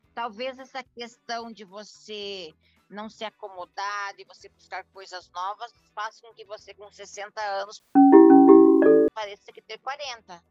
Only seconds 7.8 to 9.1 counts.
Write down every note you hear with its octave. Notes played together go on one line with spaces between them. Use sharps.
C#4
E4 G4
C#4
E4 G4
F#4
A4 D5